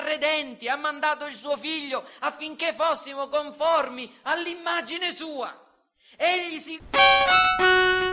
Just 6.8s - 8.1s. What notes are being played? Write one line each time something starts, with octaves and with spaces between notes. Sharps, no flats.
C#5 G5
F#5 E6
F#4 F#6